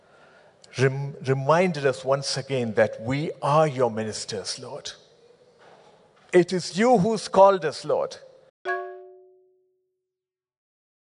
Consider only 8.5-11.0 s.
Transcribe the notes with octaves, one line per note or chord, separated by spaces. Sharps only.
F#4 D5 F5 C#6 G#6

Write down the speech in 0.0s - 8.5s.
rem- reminded us once again that we are your ministers, Lord. It is you who's called us, Lord.